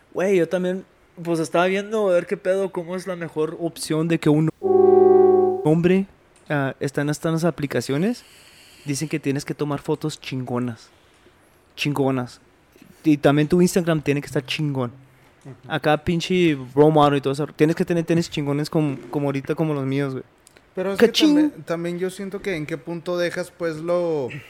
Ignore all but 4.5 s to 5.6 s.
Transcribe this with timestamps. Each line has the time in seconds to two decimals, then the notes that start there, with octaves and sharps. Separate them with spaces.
4.63 G#2 F#4 G4